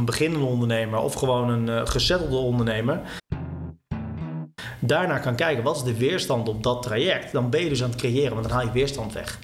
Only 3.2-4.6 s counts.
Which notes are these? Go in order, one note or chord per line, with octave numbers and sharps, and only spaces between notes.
E2 C3 D#3 F3
E2 A2 D3 A3
D#3 E3 A#3 B3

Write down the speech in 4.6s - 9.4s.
daarnaar kan kijken, wat is de weerstand op dat traject, dan ben je dus aan het creëren, want dan haal je weerstand weg.